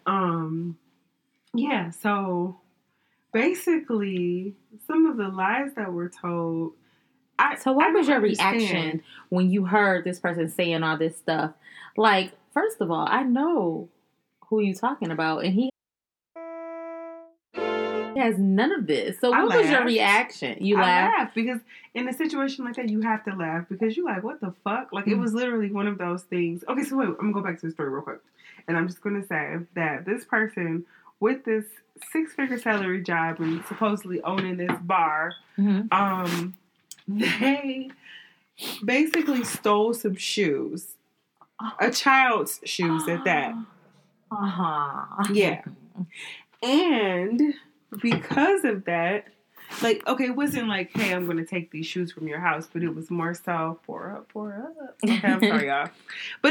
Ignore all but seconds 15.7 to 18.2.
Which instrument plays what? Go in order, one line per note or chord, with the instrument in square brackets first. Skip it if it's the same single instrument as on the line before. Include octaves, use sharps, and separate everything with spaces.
[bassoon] E4
[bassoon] G2 [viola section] A3 F4 [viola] A4